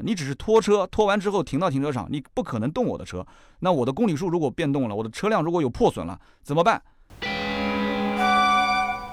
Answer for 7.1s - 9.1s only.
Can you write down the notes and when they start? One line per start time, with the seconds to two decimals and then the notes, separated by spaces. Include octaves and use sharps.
7.23 G#3 C#4 B4 G5
8.18 F#5 D6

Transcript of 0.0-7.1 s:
你只是拖车，拖完之后停到停车场，你不可能动我的车。那我的公里数如果变动了，我的车辆如果有破损了，怎么办？